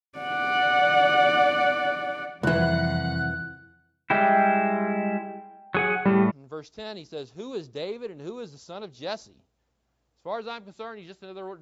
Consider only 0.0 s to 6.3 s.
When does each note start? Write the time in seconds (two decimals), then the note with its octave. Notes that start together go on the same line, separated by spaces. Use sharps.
0.19 D5 F#5
2.43 C2 F2 E3 F#5 F#6
4.10 G3 G#3 E4 G5
5.74 F#3 G#4 F#5
6.06 A2 G3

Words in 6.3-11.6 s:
In verse 10, he says, Who is David and who is the son of Jesse? As far as I'm concerned, he's just another